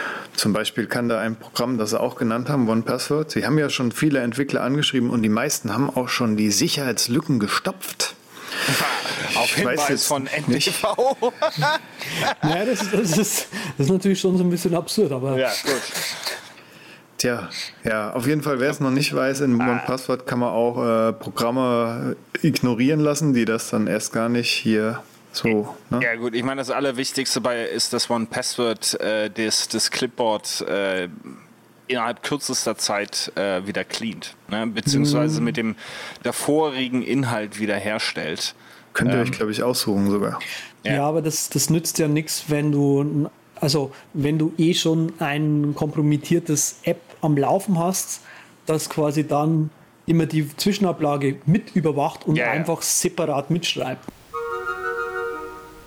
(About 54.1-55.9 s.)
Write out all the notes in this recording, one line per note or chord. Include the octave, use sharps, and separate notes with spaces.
A#4 C#6 D#6
F#4 D#6 F6
F#4 D#6 F6
A#4 E6 F#6
F#4 D#6 F6
A#4 D#6 F6
D#4